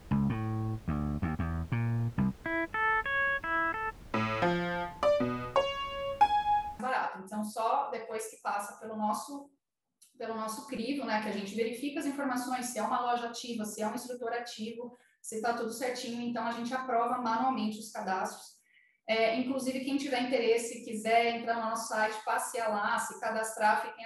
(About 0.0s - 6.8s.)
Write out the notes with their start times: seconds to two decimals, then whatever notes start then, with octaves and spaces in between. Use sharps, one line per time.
0.11 C#2
0.29 A2
0.88 D2
1.22 D#2
1.39 E2
1.72 A#2
2.18 C2
2.46 E4
2.74 A4
3.06 C#5
3.44 E4
3.74 A4
4.14 A2
4.42 F3
5.03 D5
5.20 B2
5.56 C#5
6.21 G#5